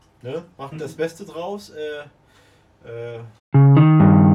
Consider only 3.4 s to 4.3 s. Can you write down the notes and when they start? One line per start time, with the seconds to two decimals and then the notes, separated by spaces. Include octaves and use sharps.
3.54 C#3
3.77 D#3
4.00 G2